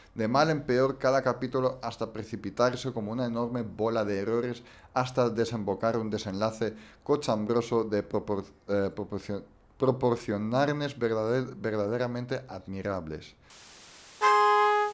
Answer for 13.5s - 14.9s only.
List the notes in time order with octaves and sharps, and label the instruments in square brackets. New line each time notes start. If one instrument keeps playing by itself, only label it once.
[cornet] G#4 [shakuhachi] C6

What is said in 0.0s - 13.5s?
De mal en peor cada capítulo hasta precipitarse como una enorme bola de errores hasta desembocar un desenlace cochambroso de eh, proporcio- proporcionarnes verdader- verdaderamente admirables.